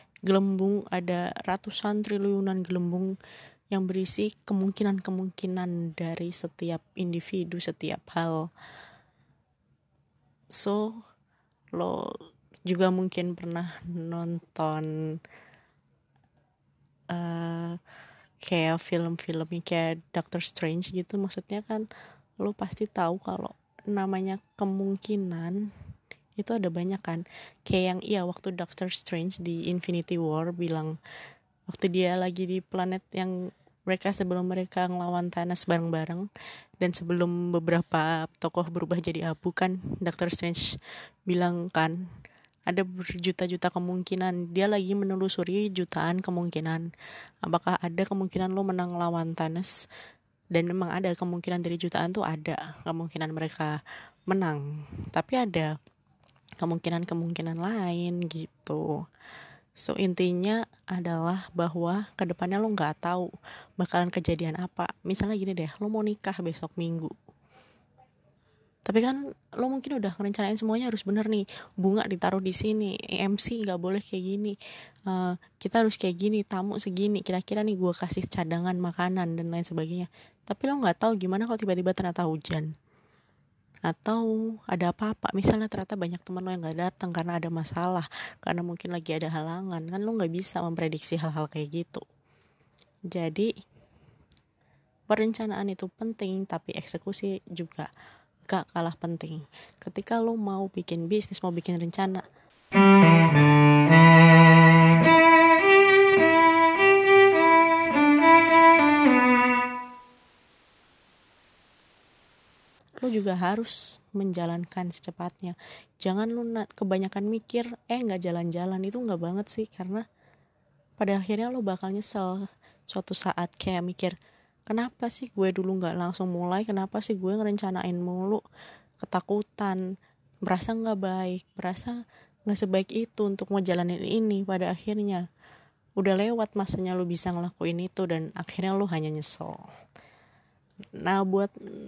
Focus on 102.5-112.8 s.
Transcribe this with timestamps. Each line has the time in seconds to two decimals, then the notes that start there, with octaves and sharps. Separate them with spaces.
102.73 G3
103.02 E3
103.31 D3
103.89 E3
105.04 E4
105.61 G4
106.20 E4
106.77 G4
107.05 G4
107.34 E4
107.92 D4
108.21 E4
108.50 E4
108.79 D4
109.07 B3